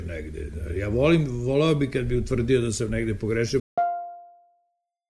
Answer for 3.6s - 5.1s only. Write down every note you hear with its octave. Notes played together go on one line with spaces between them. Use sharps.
F5